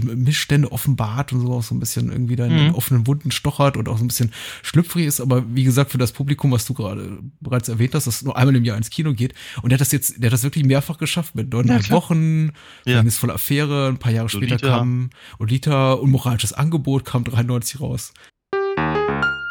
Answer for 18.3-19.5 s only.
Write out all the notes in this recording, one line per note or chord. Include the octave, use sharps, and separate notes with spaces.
G4
D#2
G#4
C#2
F6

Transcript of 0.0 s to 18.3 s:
Missstände offenbart und so auch so ein bisschen irgendwie da in mhm. den offenen Wunden stochert und auch so ein bisschen schlüpfrig ist, aber wie gesagt, für das Publikum, was du gerade bereits erwähnt hast, das nur einmal im Jahr ins Kino geht und der hat das jetzt, der hat das wirklich mehrfach geschafft mit neuneinhalb ja, Wochen, ja. voller Affäre, ein paar Jahre so später Lita. kam Olita, Unmoralisches Angebot, kam 93 raus.